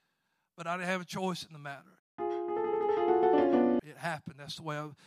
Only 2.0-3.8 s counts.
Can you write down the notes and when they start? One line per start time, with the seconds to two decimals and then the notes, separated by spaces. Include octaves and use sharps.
2.18 F4 G#4
2.48 G#4
2.56 A4
2.64 G#4
2.73 A4
2.81 G#4
2.89 A4
2.97 F4 G#4
3.08 F#4 A4
3.23 F#4 A4
3.33 D4
3.38 C#4 F4
3.53 B3 D4